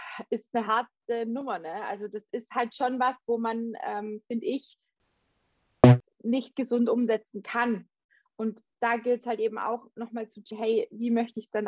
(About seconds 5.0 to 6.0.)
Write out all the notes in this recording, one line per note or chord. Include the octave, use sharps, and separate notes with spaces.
B2